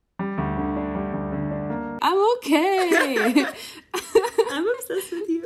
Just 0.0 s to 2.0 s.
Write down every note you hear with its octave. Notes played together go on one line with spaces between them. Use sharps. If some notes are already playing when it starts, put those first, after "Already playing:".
G3
D2
D3
D4
G3
D2
D3
D4
A#3